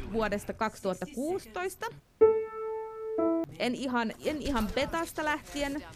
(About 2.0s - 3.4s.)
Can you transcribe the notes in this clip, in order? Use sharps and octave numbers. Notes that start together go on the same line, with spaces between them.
A4
E4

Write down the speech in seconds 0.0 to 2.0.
vuodesta 2016.